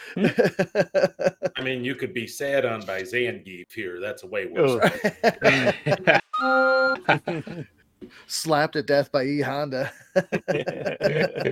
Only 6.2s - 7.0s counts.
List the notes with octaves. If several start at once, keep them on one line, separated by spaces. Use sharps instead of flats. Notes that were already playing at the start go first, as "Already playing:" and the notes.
D#6
C4 F6